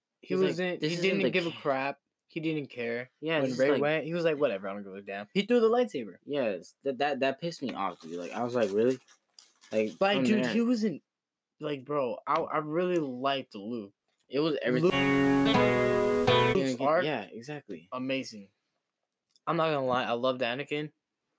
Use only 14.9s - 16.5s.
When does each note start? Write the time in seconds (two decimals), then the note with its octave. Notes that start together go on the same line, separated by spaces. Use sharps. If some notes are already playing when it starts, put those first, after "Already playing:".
Already playing: C#3 F#3 C#4
15.45 A3
15.54 B2 G#3 B3
16.27 B2 A3 B3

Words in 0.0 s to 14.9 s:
he like, wasn't this he didn't give a crap. He didn't care. yeah, when Rey like, went, he was like, whatever, I don't give a damn. He threw the lightsaber. it's- that that that pissed me off, dude. Like I was like, really, like, but oh, dude, there- he wasn't like, bro. I I really liked Luke. It was everything.